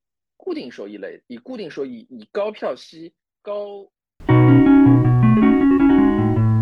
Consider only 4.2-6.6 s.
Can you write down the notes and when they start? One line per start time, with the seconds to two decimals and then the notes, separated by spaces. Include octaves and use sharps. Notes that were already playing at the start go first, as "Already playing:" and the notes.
4.29 B2 D#4 F#4
4.48 C#4
4.66 C#4
4.86 B2
5.05 B2
5.23 A3
5.37 G#4
5.42 C#4 D#4 F#4
5.61 C#4
5.71 F#4
5.80 C#4 E4
5.89 D#4 F#4
5.98 G#3
6.18 A2
6.36 A2